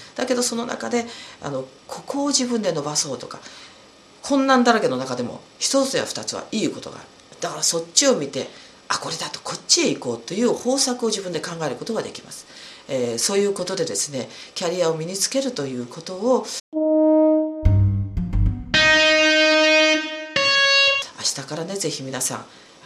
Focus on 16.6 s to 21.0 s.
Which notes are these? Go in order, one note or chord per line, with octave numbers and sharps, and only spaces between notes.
D#4
G2
F3
G1
B3
D#4
C#5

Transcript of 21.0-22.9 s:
明日からね是非皆さんあの